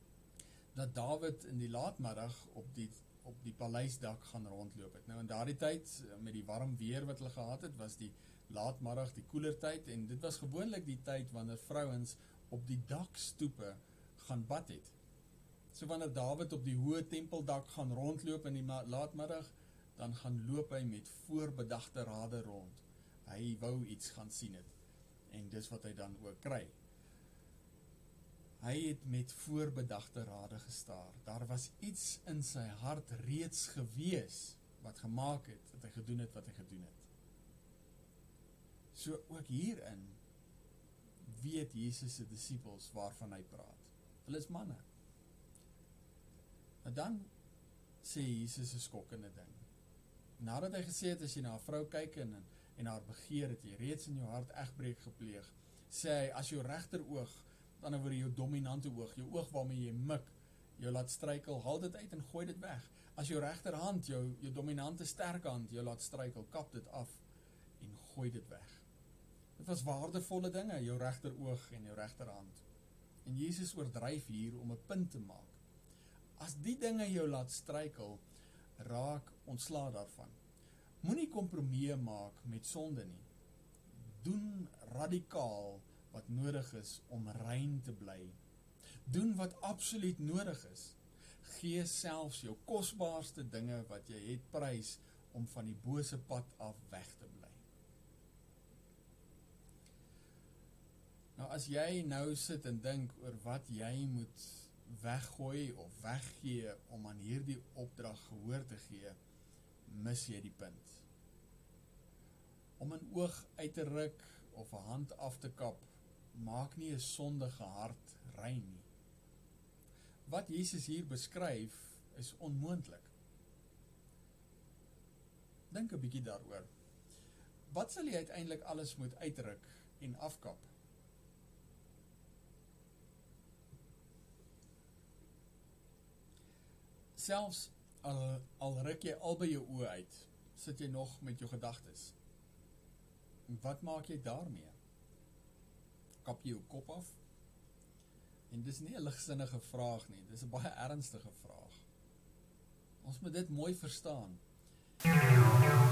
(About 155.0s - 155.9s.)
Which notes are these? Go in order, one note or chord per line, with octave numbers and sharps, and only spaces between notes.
E3
D3
C3
B2
A2
B2
D3
B2